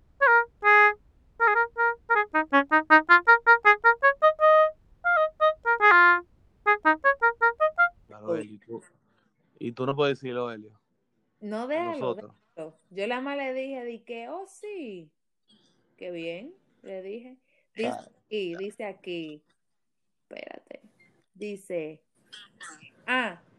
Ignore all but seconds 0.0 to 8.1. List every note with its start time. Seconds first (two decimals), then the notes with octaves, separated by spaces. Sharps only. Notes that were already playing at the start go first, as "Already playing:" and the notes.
0.21 C#5
0.27 A#4
0.65 G#4
1.41 A#4
1.48 G#4
1.56 A#4
1.78 A#4
2.10 A#4
2.16 G#4
2.34 D#4
2.53 C#4
2.72 D#4
2.91 D#4
3.10 F4
3.28 A#4
3.47 A#4
3.66 G#4
3.85 A#4
4.03 C#5
4.23 D#5
4.41 D#5
5.05 F5
5.17 D#5
5.41 D#5
5.66 A#4
5.81 G#4
5.91 F4
6.67 G#4
6.85 D#4
7.04 C#5
7.22 A#4
7.42 A#4
7.60 D#5
7.79 F5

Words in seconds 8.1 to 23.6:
Bárbaro, Helio. y tú- Y tú no puedes decirlo, Helio. No algo, Nosotros. Yo la más le dije, di que, oh sí, qué bien, le dije. Dice Claro. aquí, dice aquí, espérate, dice, ah,